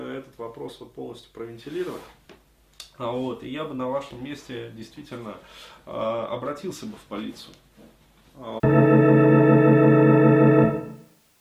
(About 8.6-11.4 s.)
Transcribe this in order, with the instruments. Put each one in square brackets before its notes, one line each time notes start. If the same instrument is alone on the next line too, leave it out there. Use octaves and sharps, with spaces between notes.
[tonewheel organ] C#3 E3 A3 D#4 A4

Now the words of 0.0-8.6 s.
этот вопрос вот полностью провентилировать. А вот, и я бы на вашем месте действительно э, обратился бы в полицию. А,